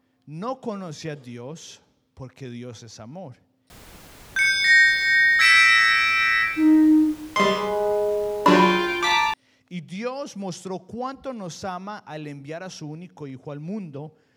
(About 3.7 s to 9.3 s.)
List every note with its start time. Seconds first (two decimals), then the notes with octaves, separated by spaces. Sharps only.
4.36 G6 C#7
4.64 A#6
5.39 E6 G#6 B6 D7 E7
6.57 D#4
7.36 G3 G#3 G#4 B4 C6
8.46 F#3 D4 F4 G5 B5
9.03 A5 A#5 D6 B6